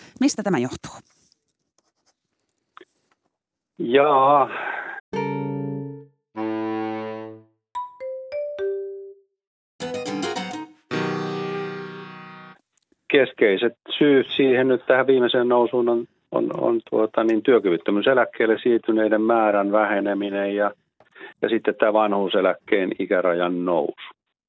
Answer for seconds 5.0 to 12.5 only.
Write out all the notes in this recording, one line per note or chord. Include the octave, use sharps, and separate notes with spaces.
C#3 G3 A4 A#4
A2
B5
C5
D5
G4
E2 B3
D#2 D#5
B2 D3 D#3 G3 C#4
C4 F4 F#4 G#4 A#4
F#3 B3 C5 F#5 A#5
D2 D#4
B2 D#3 F#3 G4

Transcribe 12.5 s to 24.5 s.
keskeiset syyt siihen nyt tähän viimeiseen nousuun on, on, on tuota, niin työkyvyttömyyseläkkeelle siirtyneiden määrän väheneminen ja, ja sitten tämä vanhuuseläkkeen ikärajan nousu.